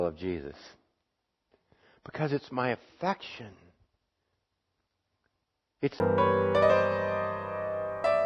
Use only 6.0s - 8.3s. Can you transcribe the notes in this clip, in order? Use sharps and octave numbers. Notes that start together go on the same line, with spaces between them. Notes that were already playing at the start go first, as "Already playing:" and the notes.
Already playing: G2 E3 G3 B3 A#4 C5
B4 C#5
D5
D#5
C5 D5
D5 E5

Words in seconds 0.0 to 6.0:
love Jesus. Because it's my affection. It's